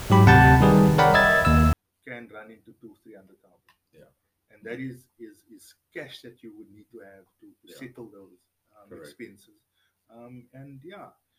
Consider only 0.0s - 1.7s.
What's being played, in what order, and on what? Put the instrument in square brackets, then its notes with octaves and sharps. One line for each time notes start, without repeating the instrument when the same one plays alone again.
[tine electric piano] G#2 F#3 G4 B5
D2 C3 F#5 A5 G6 A6
D#3 G3 D#4 G4 G#4 B4
A#4 C#5 D5 F#5 G5 B5
D#5 E5 E6 G#6 A6
D#2 E6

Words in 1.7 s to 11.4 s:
can run into two, 300,000 Yeah. And that is is is cash that you would need to have to, to Yeah. settle those um, expenses. Um, and yeah,